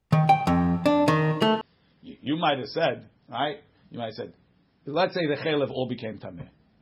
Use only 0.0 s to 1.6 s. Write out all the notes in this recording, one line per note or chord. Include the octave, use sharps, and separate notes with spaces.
D#3
G5
F2
D4
D#3
A3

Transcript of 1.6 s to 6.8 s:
You, you might have said, right? You might have said, let's say the chelav all became tameh.